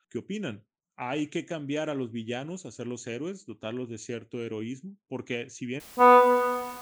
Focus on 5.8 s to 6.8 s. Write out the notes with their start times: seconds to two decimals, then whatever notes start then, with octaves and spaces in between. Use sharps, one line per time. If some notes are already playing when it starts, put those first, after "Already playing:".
5.99 B3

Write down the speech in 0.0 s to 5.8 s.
¿Qué opinan? Hay que cambiar a los villanos, hacerlos héroes, dotarlos de cierto heroísmo, porque si bien